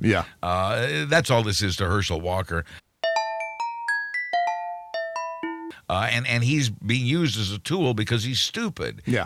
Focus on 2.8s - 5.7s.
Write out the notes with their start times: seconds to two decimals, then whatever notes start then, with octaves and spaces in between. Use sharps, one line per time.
3.04 E5
3.16 A5
3.40 D7
3.60 A#5
3.88 G#6
4.14 B6
4.33 F5
4.47 A5
4.94 E5
5.16 B5
5.43 E4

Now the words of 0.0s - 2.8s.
Yeah. Uh, that's all this is to Herschel Walker.